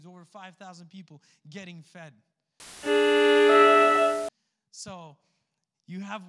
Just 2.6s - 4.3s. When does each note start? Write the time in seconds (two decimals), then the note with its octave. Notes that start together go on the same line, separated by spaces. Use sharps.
2.84 D4 G#4
3.51 E5